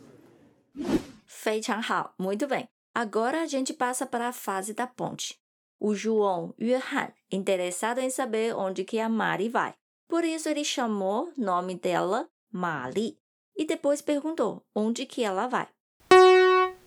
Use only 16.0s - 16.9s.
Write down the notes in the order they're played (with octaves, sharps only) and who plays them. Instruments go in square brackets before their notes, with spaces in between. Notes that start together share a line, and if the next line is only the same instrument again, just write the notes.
[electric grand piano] F#4